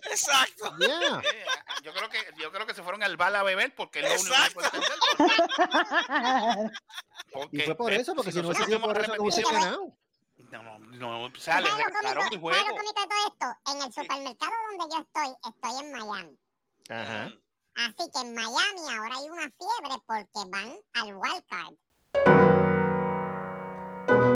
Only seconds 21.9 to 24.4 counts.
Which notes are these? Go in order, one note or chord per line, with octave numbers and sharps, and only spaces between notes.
C#5
F#2 D#3 F#3 A#3 B4
B2 G#3 B3 B4